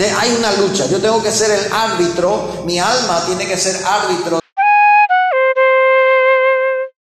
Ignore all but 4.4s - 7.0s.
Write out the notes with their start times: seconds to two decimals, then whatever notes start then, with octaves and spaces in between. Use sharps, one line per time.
4.57 G5
4.63 G#5
5.09 F#5
5.32 C5
5.56 C5